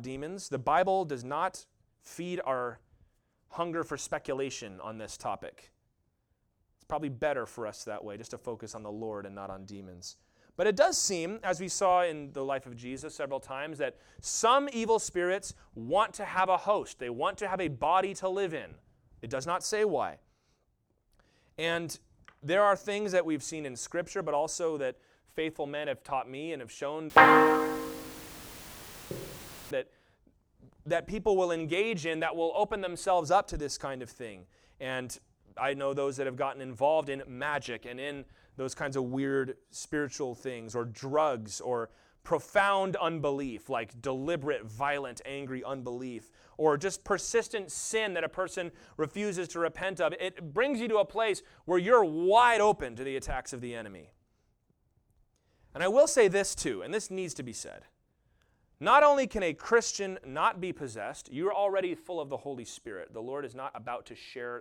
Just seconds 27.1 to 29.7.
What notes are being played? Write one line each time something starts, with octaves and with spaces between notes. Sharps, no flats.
D#3 C4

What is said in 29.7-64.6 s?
that, that people will engage in that will open themselves up to this kind of thing. And I know those that have gotten involved in magic and in those kinds of weird spiritual things, or drugs, or profound unbelief, like deliberate, violent, angry unbelief, or just persistent sin that a person refuses to repent of, it brings you to a place where you're wide open to the attacks of the enemy. And I will say this too, and this needs to be said. Not only can a Christian not be possessed, you're already full of the Holy Spirit. The Lord is not about to share